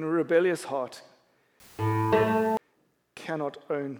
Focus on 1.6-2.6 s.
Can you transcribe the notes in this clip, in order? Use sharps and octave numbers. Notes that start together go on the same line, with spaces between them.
A2
A3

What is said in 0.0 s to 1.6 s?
a rebellious heart